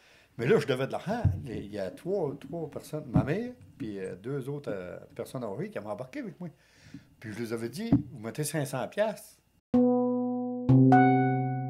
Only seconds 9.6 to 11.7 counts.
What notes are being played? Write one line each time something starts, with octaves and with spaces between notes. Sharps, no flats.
B3
C3
F#5